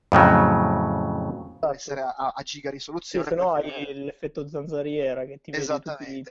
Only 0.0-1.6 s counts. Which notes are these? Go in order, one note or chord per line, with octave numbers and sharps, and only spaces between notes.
F2 A2 C#3 F#3